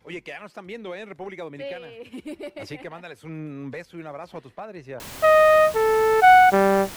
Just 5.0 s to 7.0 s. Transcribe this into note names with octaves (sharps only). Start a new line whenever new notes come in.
D#5
A4
F#5
G3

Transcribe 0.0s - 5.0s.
Oye, que ya nos están viendo ¿eh? en República Dominicana. Sí. Así que mándales un beso y un abrazo a tus padres ya.